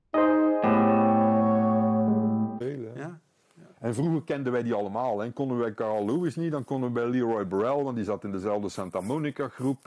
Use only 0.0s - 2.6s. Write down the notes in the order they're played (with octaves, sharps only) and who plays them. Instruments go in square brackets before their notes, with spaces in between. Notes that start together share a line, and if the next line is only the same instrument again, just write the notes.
[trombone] D#4 [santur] G#4 [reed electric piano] C5 D#5
[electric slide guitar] A2 [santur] B3 G4 B4 [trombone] C#5
[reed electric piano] G#3